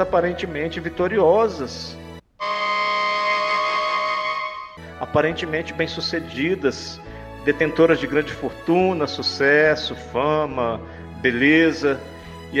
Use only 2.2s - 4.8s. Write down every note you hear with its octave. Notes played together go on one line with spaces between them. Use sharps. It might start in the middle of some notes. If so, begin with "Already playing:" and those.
D#5 C6 C#6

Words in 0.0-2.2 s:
aparentemente vitoriosas,